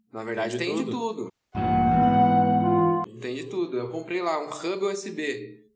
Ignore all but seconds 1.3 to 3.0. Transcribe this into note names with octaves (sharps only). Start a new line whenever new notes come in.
A1 G2 A#2 F#5
G#2 E3 B3
F4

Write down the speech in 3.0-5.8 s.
de tudo. Tem de tudo. Eu comprei lá um hub USB.